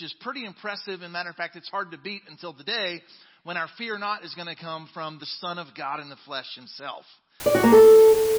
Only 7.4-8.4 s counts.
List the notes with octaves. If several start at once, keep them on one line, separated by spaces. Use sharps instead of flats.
D5
F#4
A#3
A4